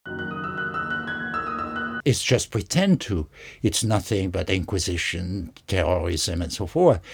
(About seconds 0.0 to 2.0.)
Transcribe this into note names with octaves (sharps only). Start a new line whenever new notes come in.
F#1 F#2 D#3 F#3 F#6
F#6
D#6
E6
F#6
E6
F#6
G#6
E6
D#6
E6
F#6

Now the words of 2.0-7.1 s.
It's just pretend to. It's nothing but inquisition, terrorism, and so forth.